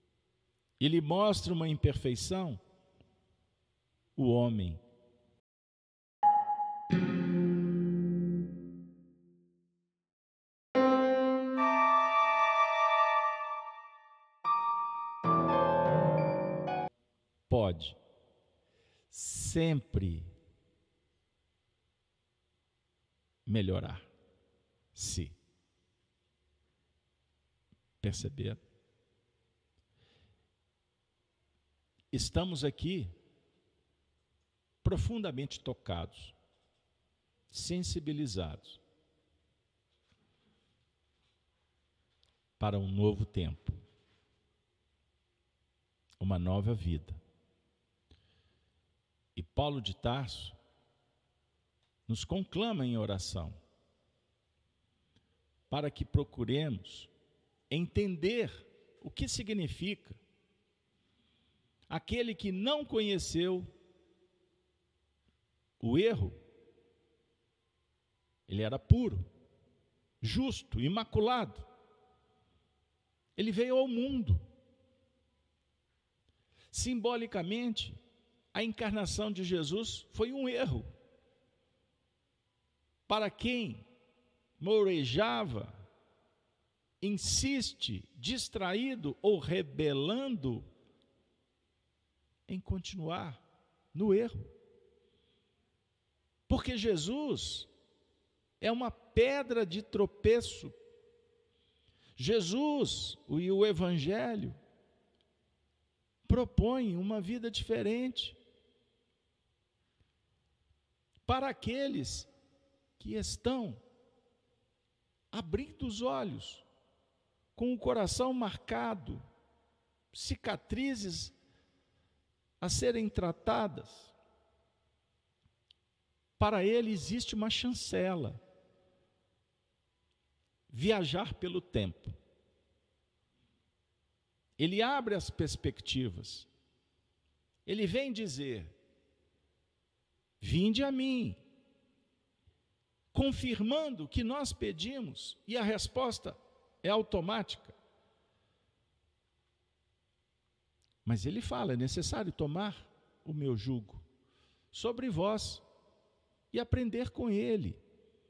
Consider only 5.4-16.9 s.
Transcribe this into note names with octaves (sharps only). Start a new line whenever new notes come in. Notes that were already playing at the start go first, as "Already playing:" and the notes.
G#5
D2 F3 C4
C4
D#5 E5 A5 A#5 D6
A#5 D6 D#6
E1 C#4 D4 D6
C5 C#5 G#5 A5
F#1 D#3
D7
F#5 G#5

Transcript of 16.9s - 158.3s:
pode sempre melhorar. Se perceber. Estamos aqui profundamente tocados sensibilizados para um novo tempo, uma nova vida. E Paulo de Tarso nos conclama em oração para que procuremos entender o que significa aquele que não conheceu o erro ele era puro, justo, imaculado. Ele veio ao mundo. Simbolicamente, a encarnação de Jesus foi um erro. Para quem mourejava, insiste, distraído ou rebelando em continuar no erro. Porque Jesus é uma pedra de tropeço. Jesus e o Evangelho propõem uma vida diferente para aqueles que estão abrindo os olhos, com o coração marcado, cicatrizes a serem tratadas. Para ele existe uma chancela viajar pelo tempo. Ele abre as perspectivas. Ele vem dizer: Vinde a mim, confirmando que nós pedimos, e a resposta é automática. Mas ele fala: é necessário tomar o meu jugo sobre vós e aprender com ele.